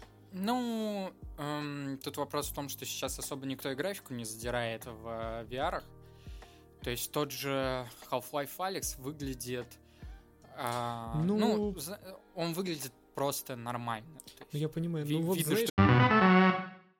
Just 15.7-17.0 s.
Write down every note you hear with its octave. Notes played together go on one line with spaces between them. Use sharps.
G2
B2
B3
A3
F#3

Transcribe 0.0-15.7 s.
Ну, эм, тут вопрос в том, что сейчас особо никто и графику не задирает в э, VR. То есть тот же Half-Life Alyx выглядит... А, ну... ну, он выглядит просто нормально. Ну, я понимаю. Ви- ну, вот, видно, знаешь...